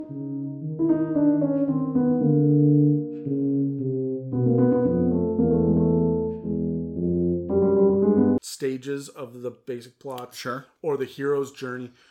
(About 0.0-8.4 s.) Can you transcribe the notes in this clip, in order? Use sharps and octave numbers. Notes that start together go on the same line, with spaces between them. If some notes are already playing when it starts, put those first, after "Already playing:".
Already playing: D#4
C#3
D#3
E4
D#4
D4
C#4
D#3 C4
B3
D3 A#3
C#3
C3
B2 B3
A#3
B3
B3
F2 B3
A3
E2 A#3
A3
G#3
A3
E2 G#3
F2
F#2 G3
G3
G3
G3
G2 G#3
B3